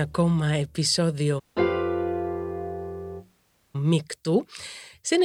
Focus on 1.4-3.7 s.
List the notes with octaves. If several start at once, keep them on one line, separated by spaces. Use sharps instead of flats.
F2 F4 G4 B4 F5